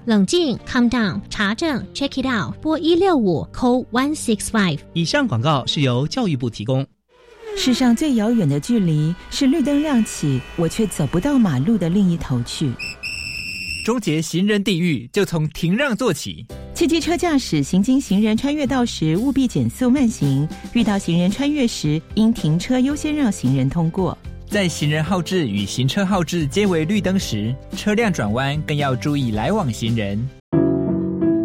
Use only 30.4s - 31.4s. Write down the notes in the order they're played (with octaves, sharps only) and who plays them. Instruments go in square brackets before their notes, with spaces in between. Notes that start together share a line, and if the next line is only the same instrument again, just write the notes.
[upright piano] E2 C#3 F#3 E4
F#2 E3
A2 E3 E4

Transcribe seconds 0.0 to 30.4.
冷静，calm down，查证，check it out，拨一六五，call one six five。以上广告是由教育部提供。世上最遥远的距离是绿灯亮起，我却走不到马路的另一头去。终结行人地狱，就从停让做起。汽机车驾驶行经行人穿越道时，务必减速慢行；遇到行人穿越时，应停车优先让行人通过。在行人号志与行车号志皆为绿灯时，车辆转弯更要注意来往行人。